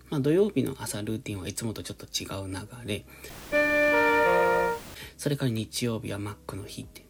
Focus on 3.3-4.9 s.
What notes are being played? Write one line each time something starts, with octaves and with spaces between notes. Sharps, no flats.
D4 D5
A#4
F3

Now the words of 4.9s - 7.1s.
それから日曜日はマックの日って。